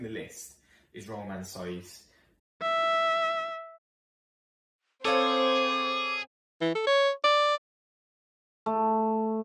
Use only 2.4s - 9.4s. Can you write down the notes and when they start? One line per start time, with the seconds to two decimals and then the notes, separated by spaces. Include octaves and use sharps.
2.62 E5
5.05 C4 G#4 A4 C5 C#5 F5 D6
6.61 E3
6.75 A4
6.87 C#5
7.24 D5
8.66 A3